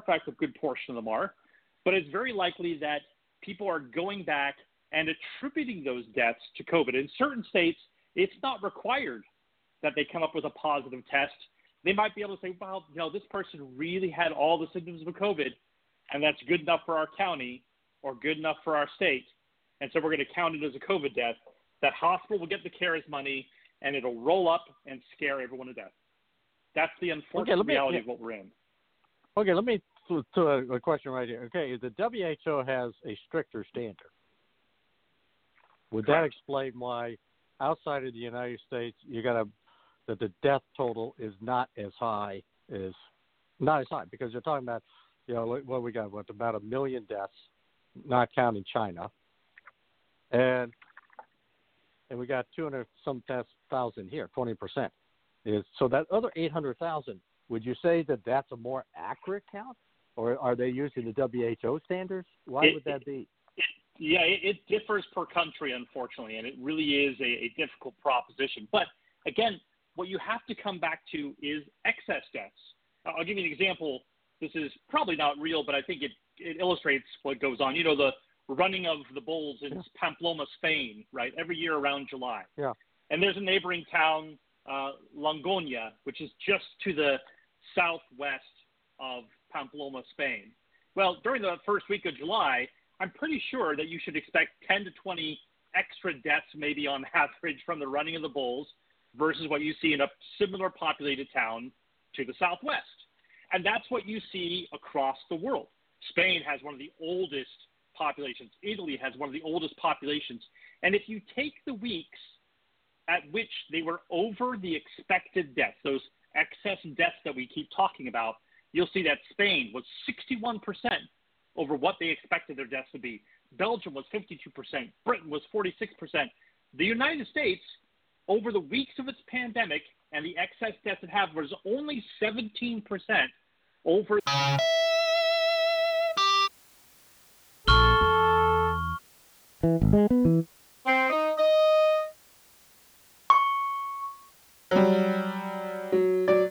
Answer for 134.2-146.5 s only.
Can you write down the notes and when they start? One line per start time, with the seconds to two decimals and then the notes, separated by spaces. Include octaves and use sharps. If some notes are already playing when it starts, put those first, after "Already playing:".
134.27 C#3
134.59 E5
136.17 G4
137.68 A#1 A4 C#6 F6 G7
138.01 E2
139.63 E3
139.82 G#1
139.93 G#3
140.10 B3
140.25 E3
140.86 C4
141.10 D#4
141.38 D#5
143.30 C#6
144.71 F#3 G3
145.92 F#3
146.28 F#3 D5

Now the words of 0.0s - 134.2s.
fact, a good portion of them are. But it's very likely that people are going back and attributing those deaths to COVID. In certain states, it's not required that they come up with a positive test. They might be able to say, well, you know, this person really had all the symptoms of COVID, and that's good enough for our county or good enough for our state. And so we're going to count it as a COVID death. That hospital will get the CARES money, and it'll roll up and scare everyone to death. That's the unfortunate okay, me, reality of what we're in. Okay, let me to, to a, a, question right here. Okay, the WHO has a stricter standard. Would Correct. that explain why outside of the United States you got a that the death total is not as high as not as high because you're talking about you know what we got what about a million deaths, not counting China, and and we got 200 some thousand here, 20 percent is so that other 800,000. Would you say that that's a more accurate count? or are they using the WHO standards? Why it, would that be? It, yeah, it, it, differs per country, unfortunately, and it really is a, a difficult proposition. But again, what you have to come back to is excess deaths. I'll give you an example. This is probably not real, but I think it, it illustrates what goes on. You know, the running of the bulls in yeah. Pamplona, Spain, right? Every year around July. Yeah. And there's a neighboring town, uh, Longonia, which is just to the southwest of Pamplona, Spain. Well, during the first week of July, I'm pretty sure that you should expect 10 to 20 extra deaths, maybe on average, from the running of the bulls versus what you see in a similar populated town to the southwest. And that's what you see across the world. Spain has one of the oldest populations, Italy has one of the oldest populations. And if you take the weeks at which they were over the expected deaths, those excess deaths that we keep talking about, you'll see that Spain was 61% over what they expected their deaths to be. Belgium was 52%. Britain was 46%. The United States, over the weeks of its pandemic and the excess deaths it had, was only 17% over